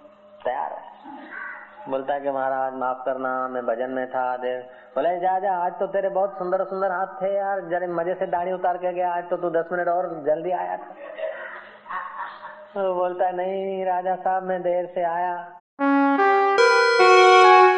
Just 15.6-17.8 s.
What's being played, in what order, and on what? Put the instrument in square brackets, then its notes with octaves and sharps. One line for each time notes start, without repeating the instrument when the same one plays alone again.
[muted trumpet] C#4
G4
[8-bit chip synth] A#4 [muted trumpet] B4
[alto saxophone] F#4
[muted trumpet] G#5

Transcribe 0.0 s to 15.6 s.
तैयार है। बोलता है कि महाराज, माफ़ करना, मैं भजन में था देर बोले, जा जा, आज तो तेरे बहुत सुंदर सुंदर हाथ थे यार। जरा मज़े से दाढ़ी उतार के गया, आज तो तू दस मिनट और जल्दी आया था। तो बोलता है, नहीं राजा साहब, मैं देर से आया।